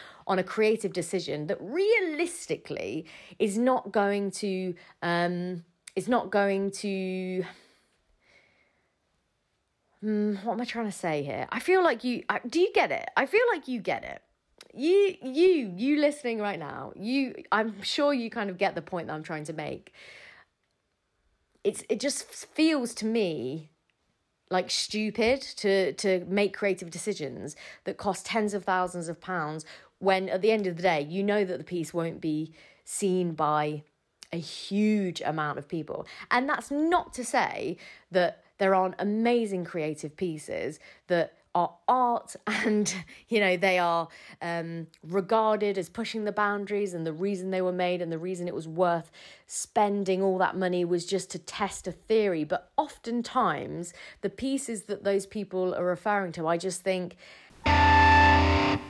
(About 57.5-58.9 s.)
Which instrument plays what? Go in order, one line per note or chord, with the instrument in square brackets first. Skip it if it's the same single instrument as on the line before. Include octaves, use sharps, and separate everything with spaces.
[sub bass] E2 [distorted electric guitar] G2 C3 [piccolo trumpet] A5